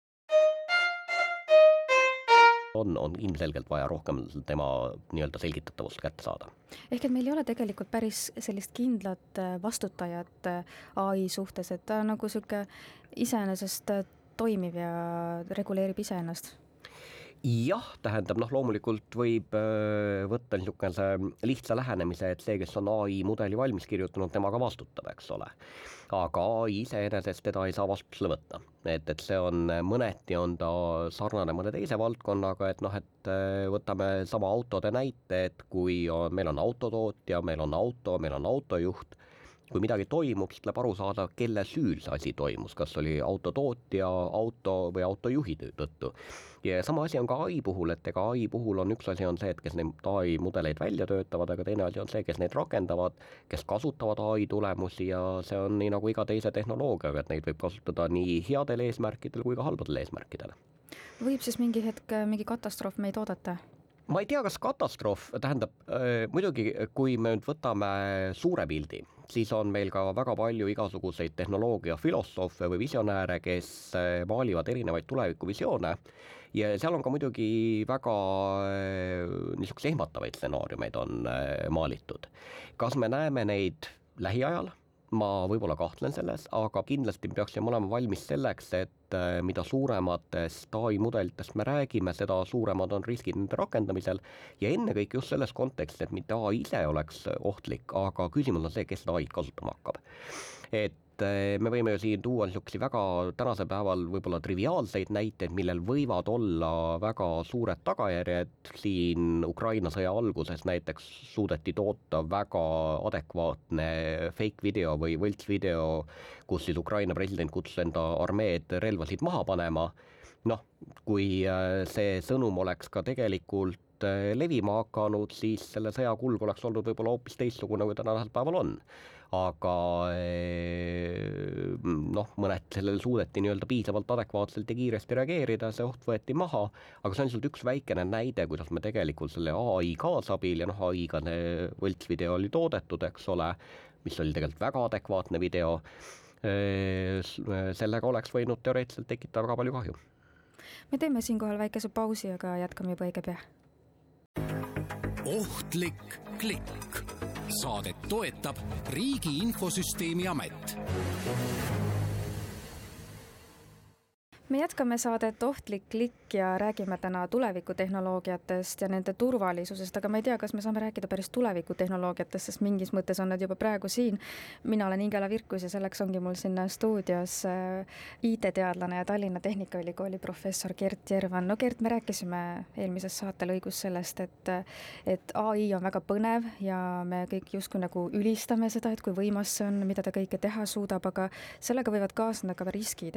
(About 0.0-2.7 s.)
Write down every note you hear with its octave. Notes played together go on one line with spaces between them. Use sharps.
D#5
F5
F5
D#5
C5
A#4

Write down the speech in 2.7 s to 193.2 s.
on, on ilmselgelt vaja rohkem tema nii-öelda selgitatavust kätte saada. ehk et meil ei ole tegelikult päris sellist kindlat äh, vastutajat äh, ai suhtes, et ta on nagu niisugune iseenesest toimiv ja reguleerib iseennast jah, tähendab noh, loomulikult võib äh, võtta niisuguse lihtsa lähenemise, et see, kes on ai mudeli valmis kirjutanud, tema ka vastutab, eks ole. aga ai iseenesest teda ei saa vastutusele võtta, et, et see on, mõneti on ta sarnane mõne teise valdkonnaga, et noh, et äh, võtame sama autode näite, et kui on, meil on autotootja, meil on auto, meil on autojuht kui midagi toimub, siis tuleb aru saada, kelle süül see asi toimus, kas oli autotootja, auto või autojuhi tõttu. ja sama asi on ka ai puhul, et ega ai puhul on üks asi on see, et kes neid ai mudeleid välja töötavad, aga teine asi on see, kes neid rakendavad, kes kasutavad ai tulemusi ja see on nii nagu iga teise tehnoloogiaga, et neid võib kasutada nii headel eesmärkidel kui ka halbadel eesmärkidel. võib siis mingi hetk mingi katastroof meid oodata? Ma ei tea, kas katastroof, tähendab äh, muidugi, kui me nüüd võtame suure pildi, siis on meil ka väga palju igasuguseid tehnoloogiafilosoofe või visionääre, kes maalivad erinevaid tulevikuvisioone ja seal on ka muidugi väga niisuguseid ehmatavaid stsenaariumeid on maalitud. kas me näeme neid lähiajal? Ma võib-olla kahtlen selles, aga kindlasti peaksime olema valmis selleks, et äh, mida suurematest ai mudelitest me räägime, seda suuremad on riskid nende rakendamisel ja ennekõike just selles kontekstis, et mitte ai ise oleks ohtlik, aga küsimus on see, kes seda ai-d kasutama hakkab. et et eh, me võime ju siin tuua niisuguseid väga tänasel päeval võib-olla triviaalseid näiteid, millel võivad olla väga suured tagajärjed, siin Ukraina sõja alguses näiteks suudeti toota väga adekvaatne fake video või võltsvideo, kus siis Ukraina president kutsus enda armeed relvasid maha panema, noh, kui eh, see sõnum oleks ka tegelikult eh, levima hakanud, siis selle sõja kulg oleks olnud võib-olla hoopis teistsugune, kui tänasel päeval on aga eh, noh, mõned sellele suudeti nii-öelda piisavalt adekvaatselt ja kiiresti reageerida, see oht võeti maha, aga see on lihtsalt üks väikene näide, kuidas me tegelikult selle ai kaasabil ja noh, ai-ga võltsvideo oli toodetud, eks ole, mis oli tegelikult väga adekvaatne video sellega oleks võinud teoreetiliselt tekitada väga palju kahju. me teeme siinkohal väikese pausi, aga jätkame juba õige pea. Ohtlik klikk. saadet toetab Riigi Infosüsteemi Amet me jätkame saadet Ohtlik klikk ja räägime täna tulevikutehnoloogiatest ja nende turvalisusest, aga ma ei tea, kas me saame rääkida päris tulevikutehnoloogiatest, sest mingis mõttes on need juba praegu siin. mina olen Ingela Virkus ja selleks ongi mul siin stuudios äh, IT-teadlane ja Tallinna Tehnikaülikooli professor Gert Järvan. no Gert, me rääkisime eelmises saatelõigus sellest, et et ai on väga põnev ja me kõik justkui nagu ülistame seda, et kui võimas see on, mida ta kõike teha suudab, aga sellega võivad kaasneda ka riskid,